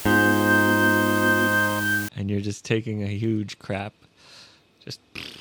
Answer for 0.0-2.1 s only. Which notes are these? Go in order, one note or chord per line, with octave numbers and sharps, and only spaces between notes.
G#2 B3 D#4 F4 C5 G6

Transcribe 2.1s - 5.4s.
And you're just taking a huge crap, just,